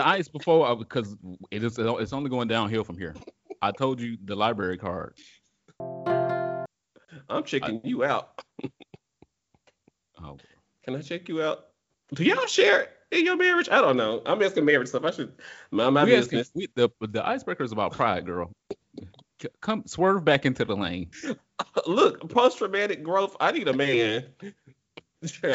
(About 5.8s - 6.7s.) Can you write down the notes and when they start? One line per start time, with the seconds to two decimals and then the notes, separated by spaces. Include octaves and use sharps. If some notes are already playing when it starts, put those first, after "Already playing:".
Already playing: C3 F3
6.06 C3 F3 F4
6.29 F4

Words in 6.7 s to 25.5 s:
I'm checking I, you out. oh. Can I check you out? Do y'all share in your marriage? I don't know. I'm asking marriage stuff. I should mind my we business. Asking, we, the the icebreaker is about pride, girl. Come swerve back into the lane. Look, post traumatic growth. I need a man.